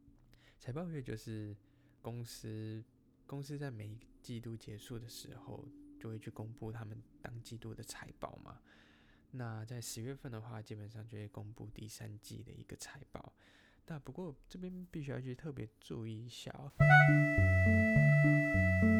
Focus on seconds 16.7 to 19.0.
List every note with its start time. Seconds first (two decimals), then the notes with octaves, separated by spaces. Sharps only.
16.80 D3 E5
16.90 F#5
17.00 E5
17.08 D4
17.38 F#2
17.66 A3
17.96 D3
18.24 D4
18.54 F#2
18.82 A3